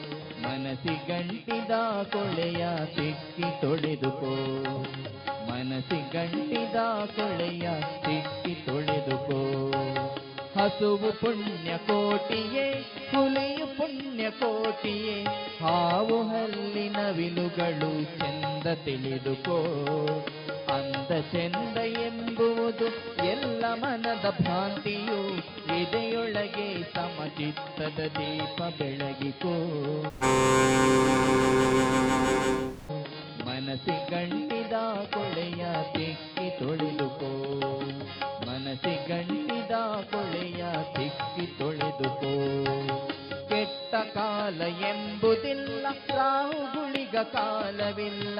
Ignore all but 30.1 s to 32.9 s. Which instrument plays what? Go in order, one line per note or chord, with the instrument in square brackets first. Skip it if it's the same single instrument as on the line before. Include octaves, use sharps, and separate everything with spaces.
[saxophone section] D2 G2 C3